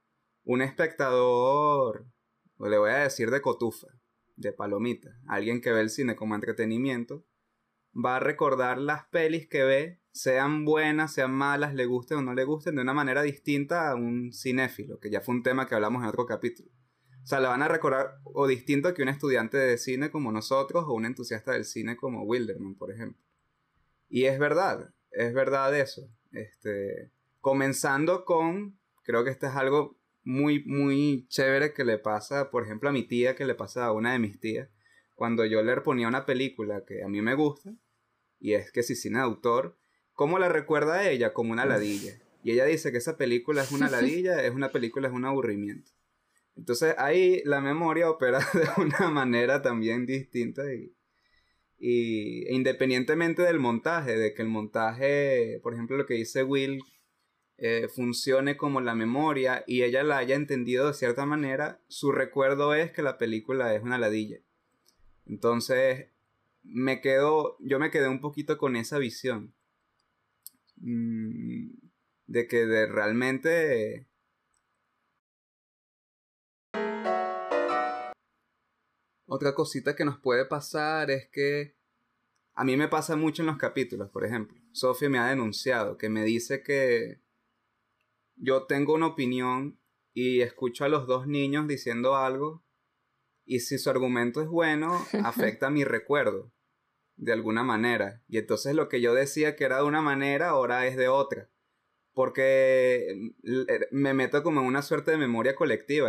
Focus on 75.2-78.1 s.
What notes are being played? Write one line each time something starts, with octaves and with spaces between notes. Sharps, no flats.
A3 G#4 A#4
F#4 C#5 E5 F#5
D4 F4 B4 D5 D#5
D#5 F#5 D6 E6